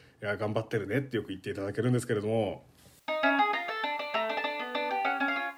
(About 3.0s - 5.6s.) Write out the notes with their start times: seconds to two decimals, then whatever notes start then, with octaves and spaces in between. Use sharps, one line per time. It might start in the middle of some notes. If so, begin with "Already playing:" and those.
3.08 D#4
3.23 C#4 E5
3.39 G#4
3.53 F4 A#5
3.68 A4 A5
3.83 D4
3.99 D4
4.14 A3 A#5
4.29 D4
4.37 A5
4.44 D4
4.59 B3
4.75 D4
4.91 G4
5.05 C#4 F#5
5.20 C#4
5.28 F5
5.36 F4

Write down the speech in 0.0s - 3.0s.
「いや頑張ってるね」ってよく言っていただけるんですけれども